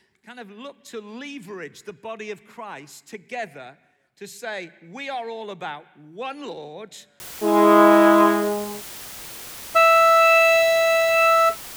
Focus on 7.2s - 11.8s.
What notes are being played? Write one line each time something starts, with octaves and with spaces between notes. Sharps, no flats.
G#3 E4
E5 E6